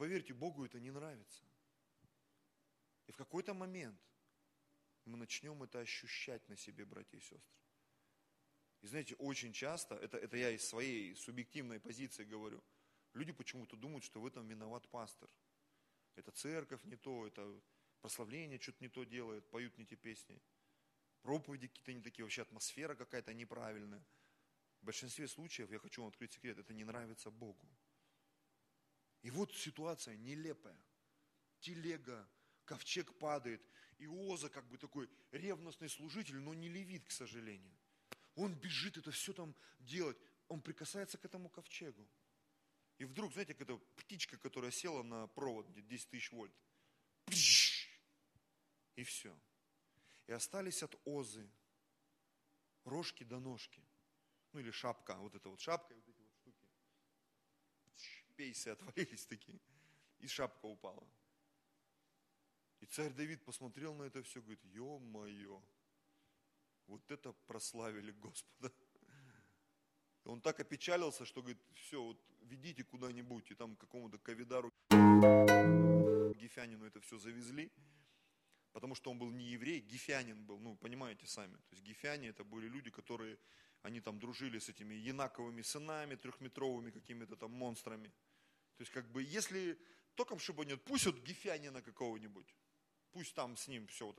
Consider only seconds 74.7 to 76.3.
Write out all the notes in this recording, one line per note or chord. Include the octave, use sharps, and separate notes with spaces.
G#2 G#3 D#4
C5 E5
B4 F5
E3
A4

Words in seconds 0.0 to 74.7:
поверьте, Богу это не нравится. И в какой-то момент мы начнем это ощущать на себе, братья и сестры. И знаете, очень часто, это, это я из своей субъективной позиции говорю– Люди почему-то думают, что в этом виноват пастор. Это церковь не то, это прославление что-то не то делает, поют не те песни. Проповеди какие-то не такие, вообще атмосфера какая-то неправильная. В большинстве случаев, я хочу вам открыть секрет, это не нравится Богу. И вот ситуация нелепая. Телега, ковчег падает, и Оза как бы такой ревностный служитель, но не левит, к сожалению. Он бежит это все там делать, он прикасается к этому ковчегу. И вдруг, знаете, как эта птичка, которая села на провод, где 10 тысяч вольт. И все. И остались от озы рожки до ножки. Ну или шапка, вот эта вот шапка вот эти. Пейсы отвалились такие. И шапка упала. И царь Давид посмотрел на это все, говорит, ё-моё, вот это прославили Господа. Он так опечалился, что говорит, все, вот ведите куда-нибудь, и там какому-то Кавидару